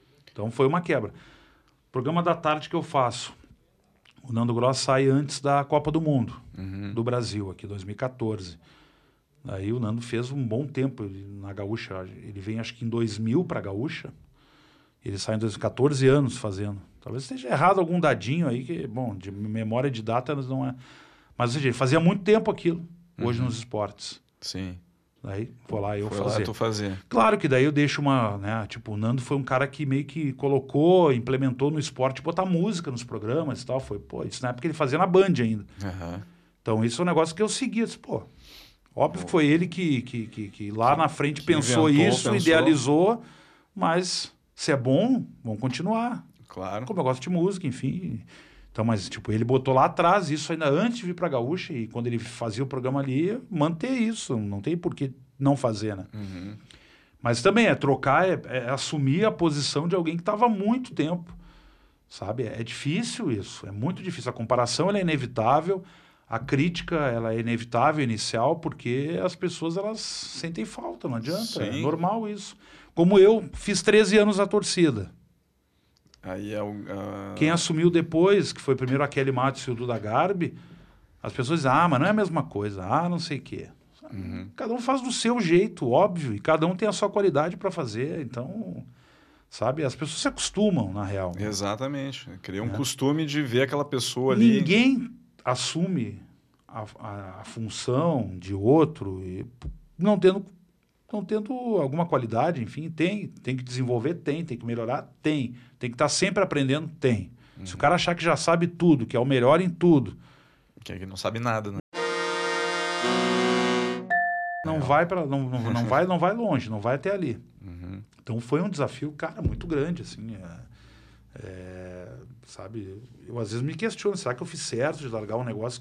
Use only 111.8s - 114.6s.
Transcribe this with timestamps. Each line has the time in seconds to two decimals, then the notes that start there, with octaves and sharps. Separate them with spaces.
111.95 F3 D#4 A#4 F5
113.03 B2 F#3 A#3
114.10 F5 A6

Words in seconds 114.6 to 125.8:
não vai para não, não, não vai não vai longe, não vai até ali. Uhum. Então foi um desafio, cara, muito grande, assim. é- é, sabe, eu às vezes me questiono, será que eu fiz certo de largar um negócio